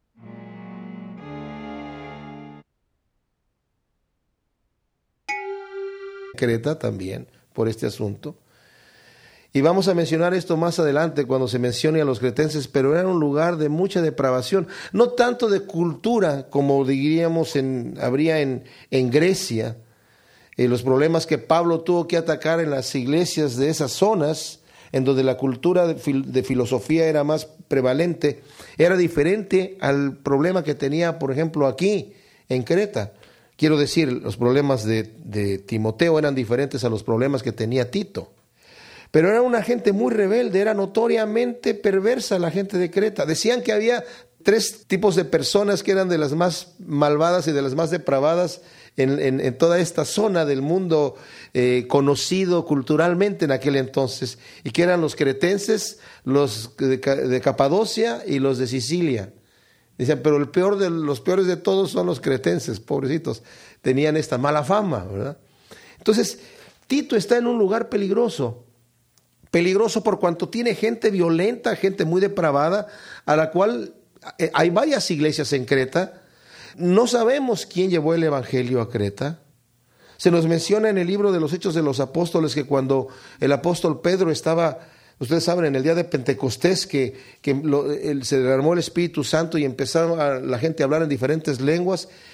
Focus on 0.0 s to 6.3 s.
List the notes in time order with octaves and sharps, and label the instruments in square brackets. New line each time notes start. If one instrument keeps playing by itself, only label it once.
[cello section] A#2 F#3 G#3
D2 D3 D4 G#4 F5
[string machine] G4 F6 [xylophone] G#5 B6 C#7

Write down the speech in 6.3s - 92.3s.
Creta también por este asunto. Y vamos a mencionar esto más adelante cuando se mencione a los cretenses, pero era un lugar de mucha depravación, no tanto de cultura como diríamos en, habría en, en Grecia, eh, los problemas que Pablo tuvo que atacar en las iglesias de esas zonas, en donde la cultura de, filosofía era más prevalente, era diferente al problema que tenía, por ejemplo, aquí en Creta. Quiero decir, los problemas de, Timoteo eran diferentes a los problemas que tenía Tito. Pero era una gente muy rebelde, era notoriamente perversa la gente de Creta. Decían que había tres tipos de personas que eran de las más malvadas y de las más depravadas en, toda esta zona del mundo eh, conocido culturalmente en aquel entonces, y que eran los cretenses, los de, Capadocia y los de Sicilia. Dicen, pero el peor de los peores de todos son los cretenses, pobrecitos, tenían esta mala fama, ¿verdad? Entonces, Tito está en un lugar peligroso, peligroso por cuanto tiene gente violenta, gente muy depravada, a la cual hay varias iglesias en Creta, no sabemos quién llevó el Evangelio a Creta. Se nos menciona en el libro de los Hechos de los Apóstoles que cuando el apóstol Pedro estaba, ustedes saben, en el día de Pentecostés, que, se derramó el Espíritu Santo y empezaron la gente a hablar en diferentes lenguas,